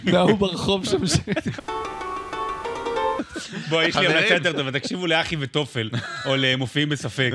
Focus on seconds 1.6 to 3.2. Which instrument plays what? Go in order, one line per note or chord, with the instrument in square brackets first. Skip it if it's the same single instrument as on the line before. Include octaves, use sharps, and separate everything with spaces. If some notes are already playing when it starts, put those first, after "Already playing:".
[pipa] F#4 A4
G4
F#4
G4
F#4 A4
G4
C3 G3 C4 G4 A#4
G4 A#4
G4 A#4
A4 C5